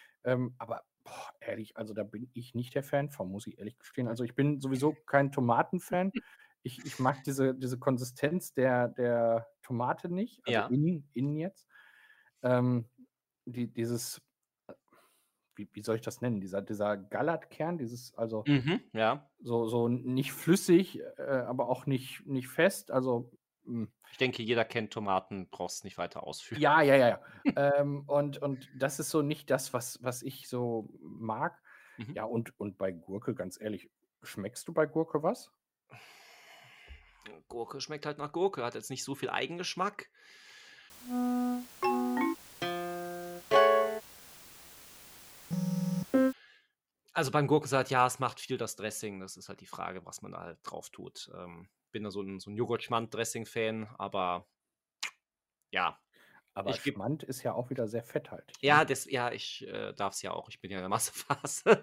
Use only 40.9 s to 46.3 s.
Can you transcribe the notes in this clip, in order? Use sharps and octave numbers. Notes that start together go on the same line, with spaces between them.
B3
B3 F#4 G#5
C#4 E4
F3
A3 G#4 C#5 F#5
E3 F#3
C4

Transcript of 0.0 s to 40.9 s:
Ähm, aber boah, ehrlich, also da bin ich nicht der Fan von, muss ich ehrlich gestehen. Also ich bin sowieso kein Tomatenfan. Ich, ich mag diese, diese Konsistenz der, der Tomate nicht, also Ja. innen, innen jetzt. Ähm, die, dieses, wie, wie soll ich das nennen? Dieser, dieser Gallatkern, dieses, also Mhm, ja. so, so nicht flüssig, äh, aber auch nicht, nicht fest. Also hm. Ich denke, jeder kennt Tomaten, brauchst nicht weiter ausführen. Ja, ja, ja. ja. ähm, und, und das ist so nicht das, was, was ich so mag. Mhm. Ja, und, und bei Gurke, ganz ehrlich, schmeckst du bei Gurke was? Gurke schmeckt halt nach Gurke, hat jetzt nicht so viel Eigengeschmack.